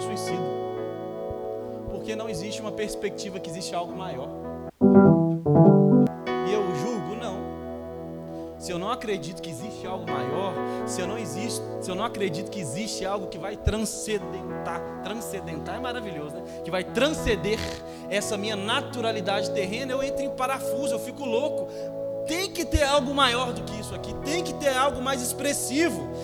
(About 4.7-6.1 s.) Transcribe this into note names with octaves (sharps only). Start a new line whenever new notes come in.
G3 B3
G3
E3
D3
E3
D3 G3
B3